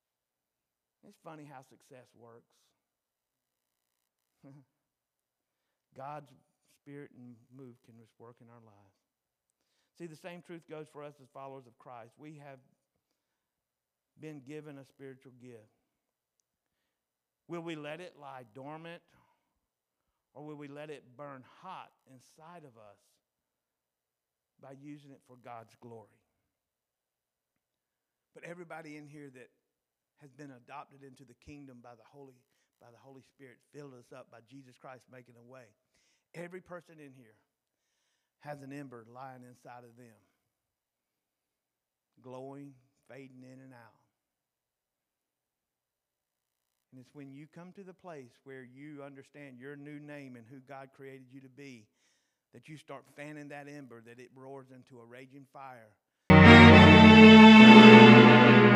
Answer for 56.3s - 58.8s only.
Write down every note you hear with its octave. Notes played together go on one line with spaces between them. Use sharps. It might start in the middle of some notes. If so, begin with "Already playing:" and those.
Already playing: F#2 D#3 F#3
A#3 A#4
A3 A4
B2 G#3 B3 D4 F4
G#3